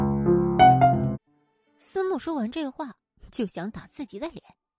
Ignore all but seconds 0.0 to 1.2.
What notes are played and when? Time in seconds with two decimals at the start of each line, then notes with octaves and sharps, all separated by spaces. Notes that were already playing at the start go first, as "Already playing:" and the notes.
Already playing: C#2
0.26 F3
0.59 C3 F#5
0.81 F5
0.93 C#2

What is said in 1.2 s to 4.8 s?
思慕说完这话，就想打自己的脸。